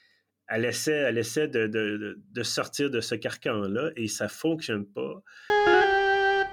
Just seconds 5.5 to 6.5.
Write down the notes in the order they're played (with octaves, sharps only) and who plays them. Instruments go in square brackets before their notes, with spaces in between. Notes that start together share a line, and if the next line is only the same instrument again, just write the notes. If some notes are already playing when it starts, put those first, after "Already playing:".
Already playing: [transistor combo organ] G#4
F4
F#4
G4